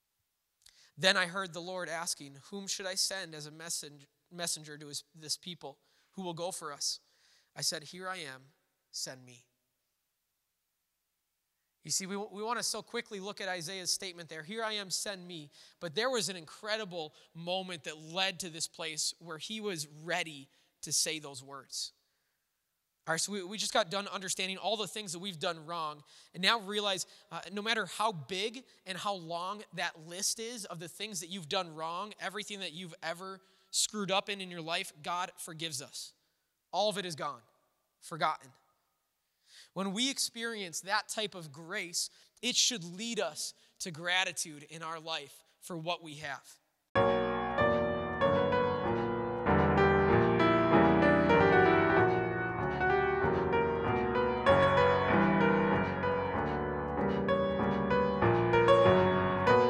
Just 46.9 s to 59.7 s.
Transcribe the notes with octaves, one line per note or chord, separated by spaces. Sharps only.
B1 B2 A#3 C#5
F#1 E2 B2 A#3 D5
G1 F#2 D3 A#3 C#5
B4
B4
B1 A#2 A#3
E1 E2 D3 G3 A#3
G4
A#1 A#2 A#3
E4
E2 C#3 E3 G3 A#3
D4
G1 F#2 E3 A#4
G4
F#4
E4
G4
A#1 A#2 A#3 F#4
D2 C#3 F#3
F#4
G4
F#1 E2 C#3 F#3 A#3
A#4
C#2 B2 A#3
B4
F#1 F#2 C#3 C#5
C#5
B4
G1 G2 E3
A#4
F#1 F#2 C#3
B4
D2 D3 F#3 A#3
E2 C#3 G3 A#3
C#5
D2 C#3 G3 A#3
B4
A#1 A#2 A#3
A#4
C#5
G1 F#2 C#3 F#3
B2 A#3 B4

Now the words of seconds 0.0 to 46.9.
Then I heard the Lord asking, Whom should I send as a messenger to his, this people? Who will go for us? I said, Here I am, send me. You see, we, we want to so quickly look at Isaiah's statement there. Here I am, send me. But there was an incredible moment that led to this place where he was ready to say those words. All right, so we, we just got done understanding all the things that we've done wrong, and now realize uh, no matter how big and how long that list is of the things that you've done wrong, everything that you've ever screwed up in in your life, God forgives us. All of it is gone, forgotten. When we experience that type of grace, it should lead us to gratitude in our life for what we have.